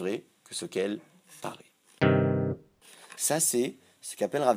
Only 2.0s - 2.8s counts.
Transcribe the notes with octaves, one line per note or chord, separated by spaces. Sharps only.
G2 C3 D#3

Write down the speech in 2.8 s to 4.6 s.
Ça, c'est ce qu'appelle Rav